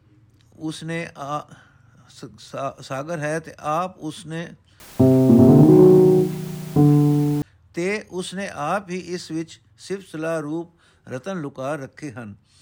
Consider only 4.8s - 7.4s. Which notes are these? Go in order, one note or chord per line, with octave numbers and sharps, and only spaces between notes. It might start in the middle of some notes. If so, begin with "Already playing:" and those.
C3
A#2
C3
D3
D#3
F#3
F#3
D3